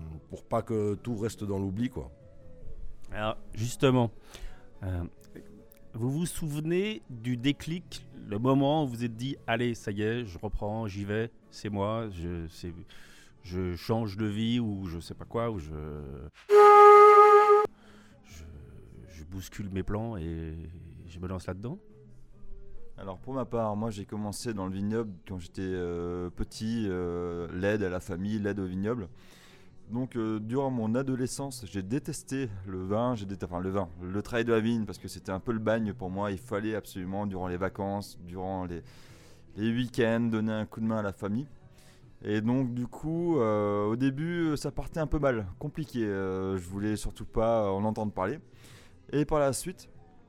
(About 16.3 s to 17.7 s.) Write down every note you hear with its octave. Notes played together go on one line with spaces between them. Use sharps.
G#4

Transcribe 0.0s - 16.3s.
pour pas que tout reste dans l'oubli, quoi. Alors, justement, euh, vous vous souvenez du déclic, le moment où vous êtes dit Allez, ça y est, je reprends, j'y vais, c'est moi, je, je change de vie ou je sais pas quoi, ou je,